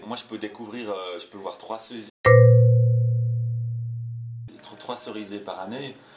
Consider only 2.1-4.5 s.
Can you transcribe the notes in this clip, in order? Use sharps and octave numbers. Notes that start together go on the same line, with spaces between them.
A#2 B4 C5 A#6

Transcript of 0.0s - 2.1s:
Moi je peux découvrir, euh, je peux voir trois,